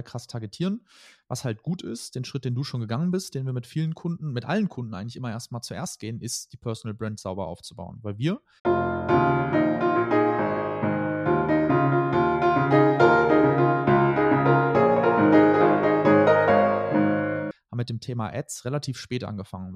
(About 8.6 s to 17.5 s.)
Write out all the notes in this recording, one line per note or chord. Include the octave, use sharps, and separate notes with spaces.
F1 F4
D#2 C#3 F4
A#1 D#4
F4
A#2
D#4 G#4
G#1
G#2 D#3
D#2 F4
D#4
C#3 F4
F4
D#2 F4
F4
C#3
D#4 G#4
D#2 F4 A#4
D#4 G#4
C#3
F4
C#2 F4
D#4 G#4
C#3
F4 A#4
A#1 G#4 C#5
C#5
F4 A#4
G#2 D#3
D#4 G#4
G#4
G#1 F4
D#4 G#4
G#2 D#3 G#4 C#5
A#4 D#5
G#1 C#5 F5
G#2 D#3